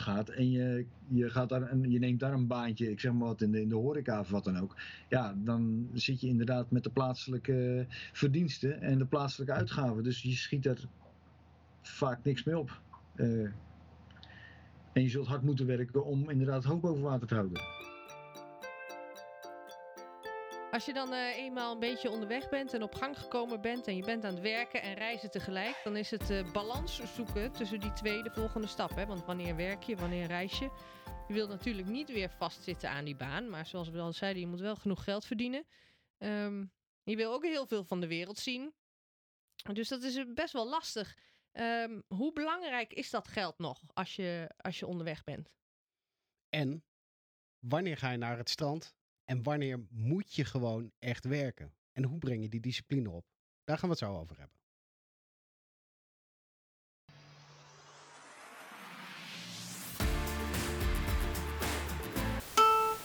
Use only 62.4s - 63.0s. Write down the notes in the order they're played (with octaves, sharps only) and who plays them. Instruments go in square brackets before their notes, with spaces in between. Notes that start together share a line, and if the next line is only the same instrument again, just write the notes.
[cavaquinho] A4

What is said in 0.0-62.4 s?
gaat en je, je, gaat daar je neemt daar een baantje, ik zeg maar wat, in de, in de horeca of wat dan ook. Ja, dan zit je inderdaad met de plaatselijke verdiensten en de plaatselijke uitgaven. Dus je schiet er vaak niks mee op. Uh, en je zult hard moeten werken om inderdaad hoofd boven water te houden. Als je dan uh, eenmaal een beetje onderweg bent en op gang gekomen bent en je bent aan het werken en reizen tegelijk, dan is het uh, balans zoeken tussen die twee de volgende stap. Hè? Want wanneer werk je, wanneer reis je? Je wilt natuurlijk niet weer vastzitten aan die baan, maar zoals we al zeiden, je moet wel genoeg geld verdienen. Um, je wil ook heel veel van de wereld zien. Dus dat is best wel lastig. Ehm, hoe belangrijk is dat geld nog als je, als je onderweg bent? En wanneer ga je naar het strand en wanneer moet je gewoon echt werken? En hoe breng je die discipline op? Daar gaan we het zo over hebben.